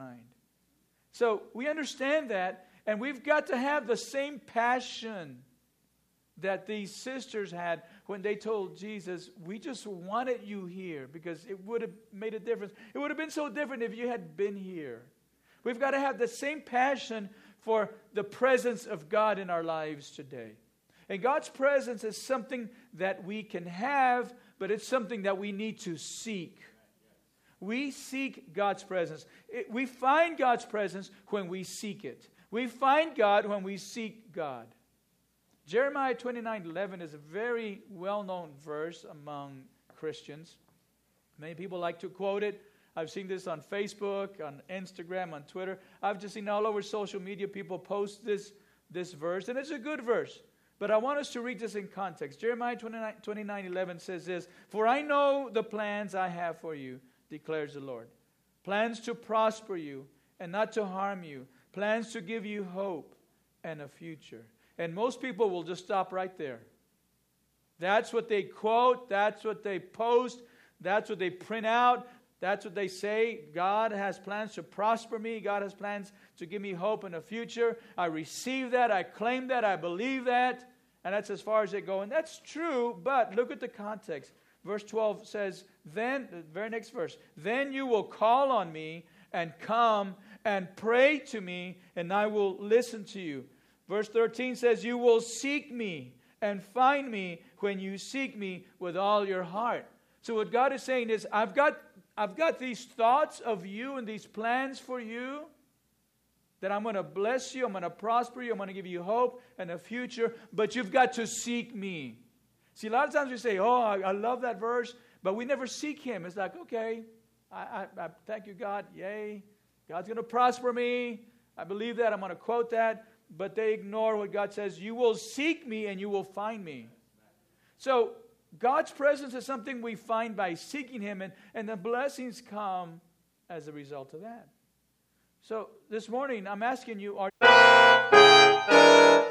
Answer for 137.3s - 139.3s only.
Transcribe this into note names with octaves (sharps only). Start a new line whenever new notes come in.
C3 A#3 B4
A2 C#3 G#4 G5
E3 G#3 D4 A#4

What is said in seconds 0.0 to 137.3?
mind. So we understand that, and we've got to have the same passion that these sisters had when they told Jesus, We just wanted you here because it would have made a difference. It would have been so different if you had been here. We've got to have the same passion for the presence of God in our lives today. And God's presence is something that we can have, but it's something that we need to seek. We seek God's presence. It, we find God's presence when we seek it. We find God when we seek God. Jeremiah 29 11 is a very well known verse among Christians. Many people like to quote it. I've seen this on Facebook, on Instagram, on Twitter. I've just seen all over social media people post this, this verse, and it's a good verse. But I want us to read this in context. Jeremiah 29, 29 11 says this For I know the plans I have for you, declares the Lord. Plans to prosper you and not to harm you, plans to give you hope and a future. And most people will just stop right there. That's what they quote, that's what they post, that's what they print out, that's what they say. God has plans to prosper me, God has plans to give me hope in the future. I receive that, I claim that, I believe that, and that's as far as they go. And that's true, but look at the context. Verse 12 says, Then, the very next verse, then you will call on me and come and pray to me, and I will listen to you. Verse 13 says, You will seek me and find me when you seek me with all your heart. So, what God is saying is, I've got, I've got these thoughts of you and these plans for you that I'm going to bless you, I'm going to prosper you, I'm going to give you hope and a future, but you've got to seek me. See, a lot of times we say, Oh, I, I love that verse, but we never seek Him. It's like, okay, I, I, I thank you, God. Yay. God's going to prosper me. I believe that. I'm going to quote that but they ignore what God says. You will seek me and you will find me. So, God's presence is something we find by seeking Him, and, and the blessings come as a result of that. So, this morning, I'm asking you are